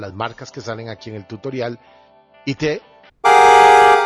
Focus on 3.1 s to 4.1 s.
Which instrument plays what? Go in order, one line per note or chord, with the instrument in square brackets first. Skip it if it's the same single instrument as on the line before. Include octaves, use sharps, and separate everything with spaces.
[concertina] G4 G#4 A#4 F5 F#5 D6